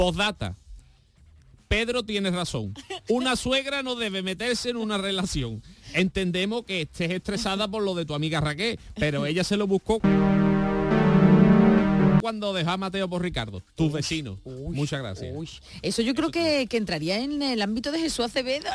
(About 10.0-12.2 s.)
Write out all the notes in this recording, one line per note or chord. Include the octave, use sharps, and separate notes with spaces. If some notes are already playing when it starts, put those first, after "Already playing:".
D#3 G3
F#3 A3
D#3 G3
D3 F#3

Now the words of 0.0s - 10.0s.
Postdata. Pedro tiene razón. Una suegra no debe meterse en una relación. Entendemos que estés estresada por lo de tu amiga Raquel, pero ella se lo buscó